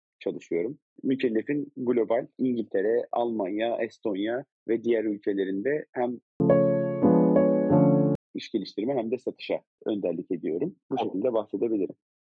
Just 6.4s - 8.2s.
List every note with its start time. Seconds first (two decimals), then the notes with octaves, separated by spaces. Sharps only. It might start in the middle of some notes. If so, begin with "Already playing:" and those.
Already playing: C#3 F3 A3
6.50 C#5
7.02 F3 G#3 B3 D4
7.36 C#5
7.70 D3 F3 A3 C#4